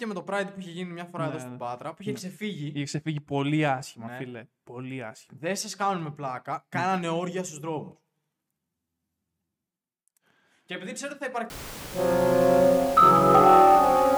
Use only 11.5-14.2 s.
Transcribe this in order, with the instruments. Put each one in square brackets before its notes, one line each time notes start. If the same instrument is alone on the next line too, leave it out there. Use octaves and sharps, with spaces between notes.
[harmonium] C3 F3 F#3
[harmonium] C#3 E3 F#3 [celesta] D#6 E6
[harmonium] D4 F#4 [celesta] G5 D#6
[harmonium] C4 C#4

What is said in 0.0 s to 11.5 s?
και με το Pride που είχε γίνει μια φορά Ναι, εδώ ναι. στην Πάτρα, που είχε ξεφύγει, Είχε ξεφύγει πολύ άσχημα, Ναι. φίλε. Πολύ άσχημα. δεν σας κάνουν πλάκα, κάνανε όρια στους δρόμους. Και επειδή ξέρω ότι θα υπάρχει